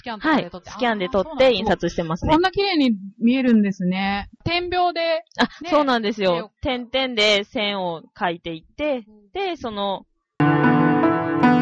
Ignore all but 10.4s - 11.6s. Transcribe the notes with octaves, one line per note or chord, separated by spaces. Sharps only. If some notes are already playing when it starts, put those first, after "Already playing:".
Already playing: D3 E3
B3
E4
B3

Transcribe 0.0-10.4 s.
スキャンで撮って。。スキャンで撮って印。刷してますねこん。な綺麗に見えるんですね。点描で、あ、ねそうなんですよ。点々で線を描いていって、で、その、